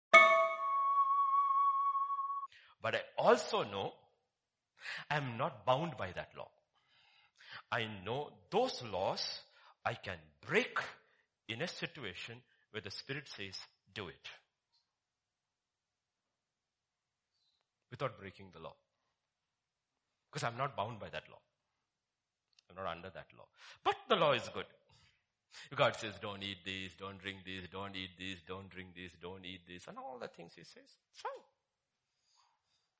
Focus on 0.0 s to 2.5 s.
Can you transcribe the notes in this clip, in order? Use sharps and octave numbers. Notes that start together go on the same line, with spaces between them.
E5 C#6 D#6 C#7